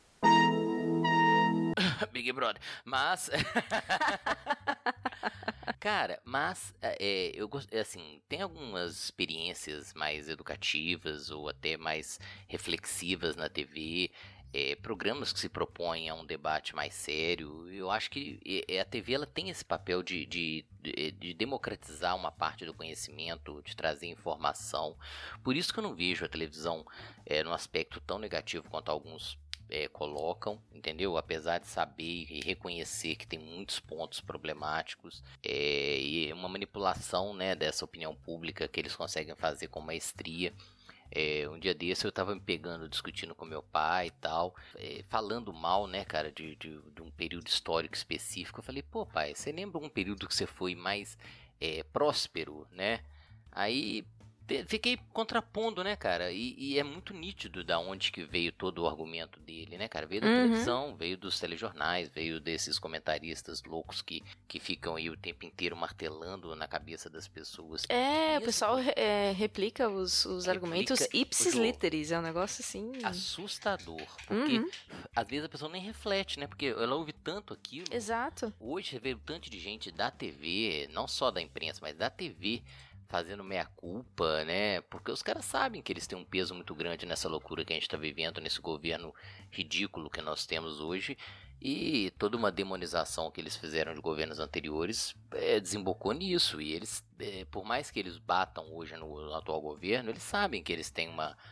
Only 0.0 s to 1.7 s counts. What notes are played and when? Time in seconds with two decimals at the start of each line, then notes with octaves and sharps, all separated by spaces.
0.23 E3 G#3 B3 E4 A4 A#5
1.03 A#5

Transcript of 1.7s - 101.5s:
Big Brother. Mas. Cara, mas é, é eu gosto, assim, tem algumas experiências mais educativas ou até mais reflexivas na TV. É, programas que se propõem a um debate mais sério. Eu acho que a TV ela tem esse papel de, de, de, democratizar uma parte do conhecimento, de trazer informação. Por isso que eu não vejo a televisão é, num aspecto tão negativo quanto alguns é, colocam, entendeu? Apesar de saber e reconhecer que tem muitos pontos problemáticos é, e uma manipulação né, dessa opinião pública que eles conseguem fazer com maestria. É, um dia desse eu tava me pegando, discutindo com meu pai e tal, é, falando mal, né, cara, de, de, de, um período histórico específico. Eu falei, pô, pai, você lembra um período que você foi mais é, próspero, né? Aí fiquei contrapondo, né, cara? E, e, é muito nítido da onde que veio todo o argumento dele, né, cara? Veio da uhum. televisão, veio dos telejornais, veio desses comentaristas loucos que, que ficam aí o tempo inteiro martelando na cabeça das pessoas. É, o pessoal é, replica os, os replica argumentos ipsis literis, é um negócio assim... Assustador, porque uhum. às vezes a pessoa nem reflete, né? Porque ela ouve tanto aquilo. Exato. Hoje você vê tanto de gente da TV, não só da imprensa, mas da TV fazendo meia culpa, né? Porque os caras sabem que eles têm um peso muito grande nessa loucura que a gente está vivendo, nesse governo ridículo que nós temos hoje. E toda uma demonização que eles fizeram de governos anteriores é, desembocou nisso. E eles, é, por mais que eles batam hoje no, no, atual governo, eles sabem que eles têm uma